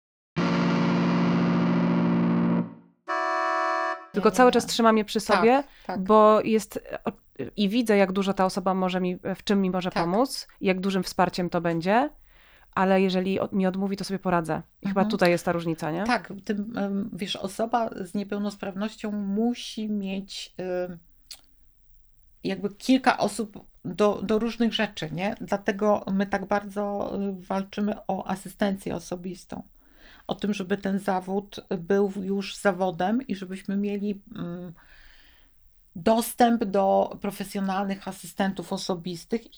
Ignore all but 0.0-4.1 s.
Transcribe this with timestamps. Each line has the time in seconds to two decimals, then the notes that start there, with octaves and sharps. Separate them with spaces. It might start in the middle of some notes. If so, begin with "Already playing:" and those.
0.38 F3 A#3 C#4
3.08 E4 F#4 D5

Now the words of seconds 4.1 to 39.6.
Tylko cały czas trzyma mnie przy sobie, tak, tak. bo jest i widzę, jak dużo ta osoba może mi, w czym mi może tak. pomóc, jak dużym wsparciem to będzie ale jeżeli mi odmówi, to sobie poradzę. I mhm. chyba tutaj jest ta różnica, nie? Tak, tym, wiesz, osoba z niepełnosprawnością musi mieć jakby kilka osób do, do różnych rzeczy, nie? Dlatego my tak bardzo y, walczymy o asystencję osobistą. O tym, żeby ten zawód był już zawodem i żebyśmy mieli mm, dostęp do profesjonalnych asystentów osobistych